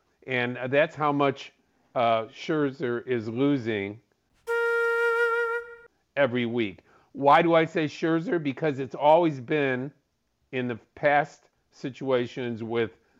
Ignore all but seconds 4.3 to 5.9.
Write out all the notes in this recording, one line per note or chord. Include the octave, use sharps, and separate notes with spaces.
A#4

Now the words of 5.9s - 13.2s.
every week. Why do I say Scherzer? Because it's always been in the past situations with